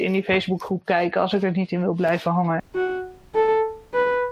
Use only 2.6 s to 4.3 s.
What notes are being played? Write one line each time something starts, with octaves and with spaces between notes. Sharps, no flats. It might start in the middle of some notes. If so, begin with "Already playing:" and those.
F#4
A4
B4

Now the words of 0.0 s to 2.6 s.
in die Facebookgroep kijken als ik er niet in wil blijven hangen.